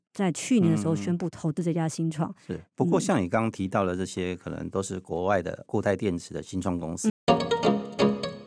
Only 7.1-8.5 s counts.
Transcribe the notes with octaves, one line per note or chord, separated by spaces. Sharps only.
F#2 C#3 F#3 A#3 C#4 C#5
C#5
A#4
C#2 C#3 G#3 C#4
C#2 C#3 G#3 C#4 C#5
C#5